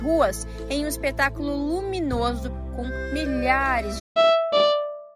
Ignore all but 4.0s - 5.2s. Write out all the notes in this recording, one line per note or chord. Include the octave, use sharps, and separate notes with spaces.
E5
D5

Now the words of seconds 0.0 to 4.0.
ruas em um espetáculo luminoso com milhares